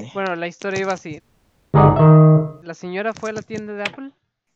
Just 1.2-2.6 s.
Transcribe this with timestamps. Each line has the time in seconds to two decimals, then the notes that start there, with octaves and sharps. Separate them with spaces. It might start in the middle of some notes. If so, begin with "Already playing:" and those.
1.74 G1 G#3 D#4 G#4 D5 F#5
1.96 D#3 E5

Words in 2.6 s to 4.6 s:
La señora fue a la tienda de Apple